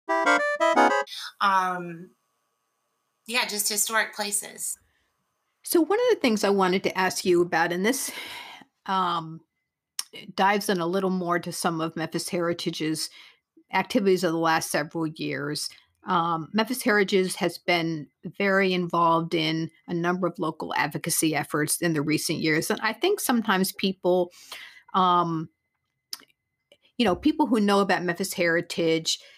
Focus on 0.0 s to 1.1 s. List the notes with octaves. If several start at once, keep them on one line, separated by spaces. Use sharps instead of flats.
E4 G4
D4 A#4 C5 F5 B5 C#6
D5
E4 D#5 E5
B3 C#4 D#4 F4 G#4 F#5
G#4 C5 C#5 B5